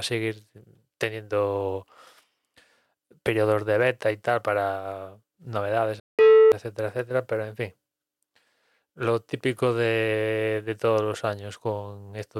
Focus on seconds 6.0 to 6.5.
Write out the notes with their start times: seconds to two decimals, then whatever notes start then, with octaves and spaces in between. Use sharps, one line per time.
6.19 A4